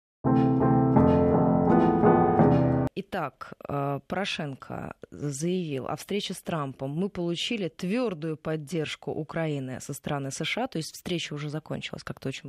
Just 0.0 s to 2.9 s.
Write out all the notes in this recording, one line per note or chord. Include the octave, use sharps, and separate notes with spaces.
D2 C3 E3 A3 C4
D2 C3 E3 A3 C4
F1 F2 D3 A3
F1 F2 D3 A3
A1 A2 F3 G#3 B3
A1 A2 F3 G#3 B3
E2 C3 G#3 D4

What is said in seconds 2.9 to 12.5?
Итак, а, Порошенко заявил о встрече с Трампом. Мы получили твердую поддержку Украины со стороны США, то есть встреча уже закончилась как-то очень